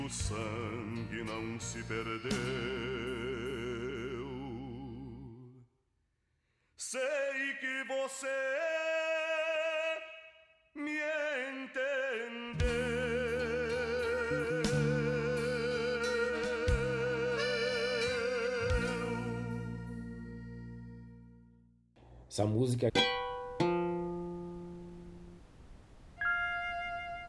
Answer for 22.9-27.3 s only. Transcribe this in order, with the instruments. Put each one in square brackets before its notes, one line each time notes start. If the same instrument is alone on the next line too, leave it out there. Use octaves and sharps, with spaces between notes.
[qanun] B4 G5 B5 C#6
F3
[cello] F5 [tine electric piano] F6 G#6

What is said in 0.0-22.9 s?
o sangue não se perdeu. Sei que você Essa música